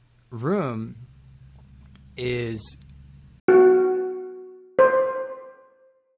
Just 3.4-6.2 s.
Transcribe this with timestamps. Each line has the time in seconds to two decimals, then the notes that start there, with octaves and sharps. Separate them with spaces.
3.48 F#4
4.79 C5